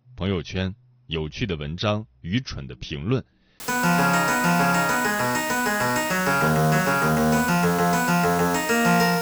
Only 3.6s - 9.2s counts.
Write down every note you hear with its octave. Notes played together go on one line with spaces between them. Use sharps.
B3
F3
C#3
D#4
B3
F3
C#3
D#4
B3
G#3
B2
D#4
B3
G#3
B2
D#4
F#3
C#3
D#2
D#2
F#3
C#3
D#2
D#2
B3
F3
F2
F2
B3
F3
F2
F2
D#4
A#3
F3
A#4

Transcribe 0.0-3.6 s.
朋友圈、有趣的文章、愚蠢的评论，